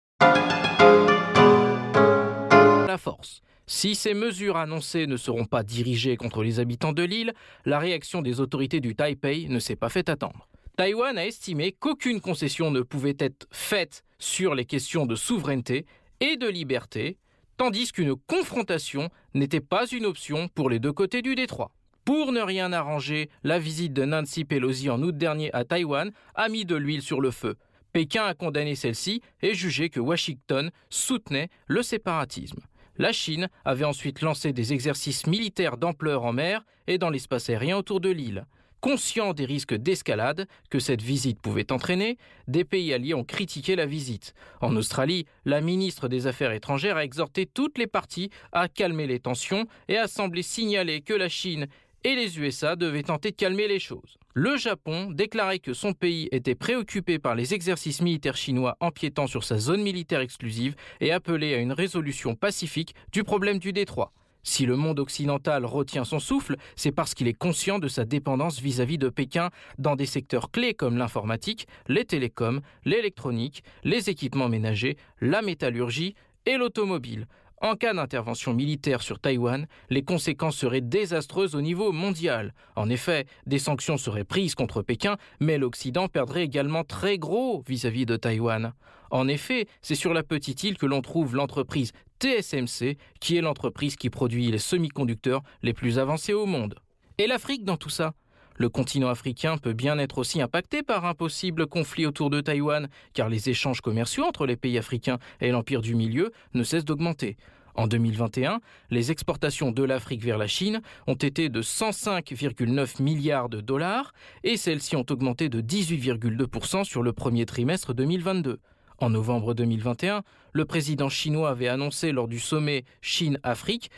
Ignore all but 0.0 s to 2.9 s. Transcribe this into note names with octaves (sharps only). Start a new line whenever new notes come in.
F3 B3 D4 F5
G#5
A5
G#5
F3 G#3 D4 F5
D5
B2 G#3 B3 D5
A2 G#3 C#4
A2 G#3 D4 F4